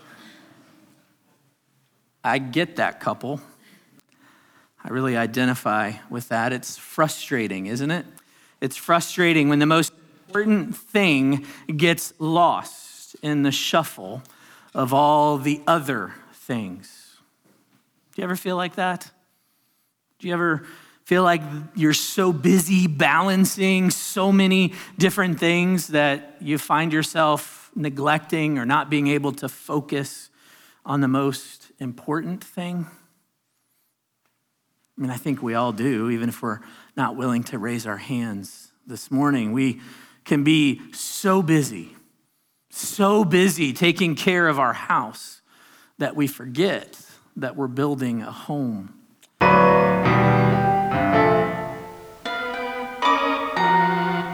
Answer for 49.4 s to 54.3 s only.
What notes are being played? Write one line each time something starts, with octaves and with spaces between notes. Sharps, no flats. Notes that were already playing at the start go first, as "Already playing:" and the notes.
D1 F#3 B4 D5 C#6 D#7
D#2 B2 G3
G4
G2 C3
A#1 A4 E5
B3 F5
G5
C#4 A#4 D#5 B5 D6
F3 F#4 A#5